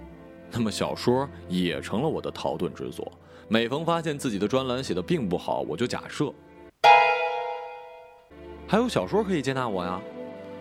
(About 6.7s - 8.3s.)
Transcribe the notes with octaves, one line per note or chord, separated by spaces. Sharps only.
A#4 B4 E5 F5 G#5 A#5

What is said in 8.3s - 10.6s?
还有小说可以接纳我呀。